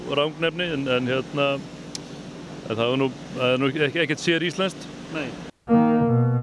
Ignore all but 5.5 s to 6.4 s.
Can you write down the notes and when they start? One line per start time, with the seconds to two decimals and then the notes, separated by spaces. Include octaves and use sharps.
5.68 D#3 A#3
6.05 B2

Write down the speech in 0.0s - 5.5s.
rángnefni en, en hérna en það er nú, það er nú ekki, ekkert sér íslenskt Nei.